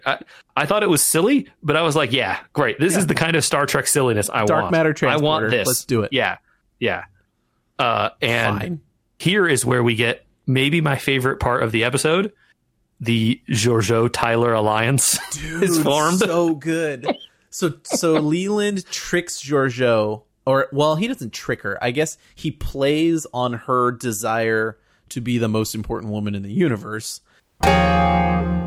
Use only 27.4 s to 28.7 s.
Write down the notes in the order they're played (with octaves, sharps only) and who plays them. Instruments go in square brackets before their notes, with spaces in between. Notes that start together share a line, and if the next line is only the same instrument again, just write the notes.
[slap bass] D#2 [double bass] F3 [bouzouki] A#3 G#4 [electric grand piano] C#5 G5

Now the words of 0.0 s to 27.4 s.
I, I thought it was silly, but I was like, yeah, great. This is the kind of Star Trek silliness I Dark want. Dark matter I want this. Let's do it. Yeah. Yeah. Uh, and Fine. here is where we get maybe my favorite part of the episode. The Georgiou Tyler alliance is formed. So good. So so Leland tricks Georgiou, or well, he doesn't trick her. I guess he plays on her desire to be the most important woman in the universe,